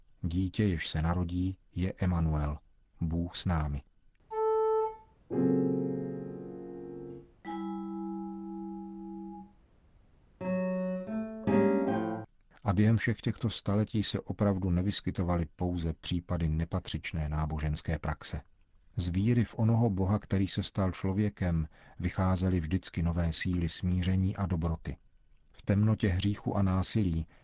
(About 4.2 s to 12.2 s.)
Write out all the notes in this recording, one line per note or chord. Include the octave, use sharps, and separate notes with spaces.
A4
A#2 C#3 F#3 C4 G#4 A4
G3 E4 G#5
F#3
A3
G3 G#3 A#3 C#4 D4
A2 F3 G5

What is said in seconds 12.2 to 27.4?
A během všech těchto staletí se opravdu nevyskytovaly pouze případy nepatřičné náboženské praxe. Z víry v onoho Boha, který se stal člověkem, vycházely vždycky nové síly smíření a dobroty. V temnotě hříchu a násilí